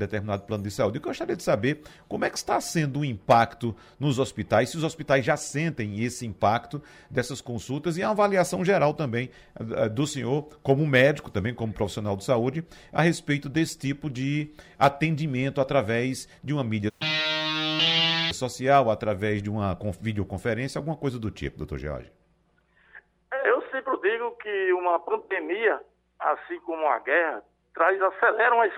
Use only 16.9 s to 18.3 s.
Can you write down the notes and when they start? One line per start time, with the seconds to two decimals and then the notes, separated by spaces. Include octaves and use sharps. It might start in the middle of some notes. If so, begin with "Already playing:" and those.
17.02 D#3
17.79 E3